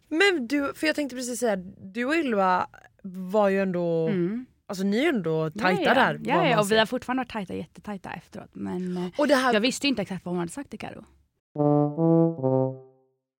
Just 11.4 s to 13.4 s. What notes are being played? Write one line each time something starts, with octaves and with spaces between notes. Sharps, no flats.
D3
E3
C3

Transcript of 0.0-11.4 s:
Men du, för jag tänkte precis säga, du och Ylva var ju ändå, Mm. alltså ni är ju ändå tajta ja, ja. där. Ja, ja, och vi har fortfarande varit tajta, jättetajta efteråt. Men och det här, jag visste ju inte exakt vad hon hade sagt till Karo.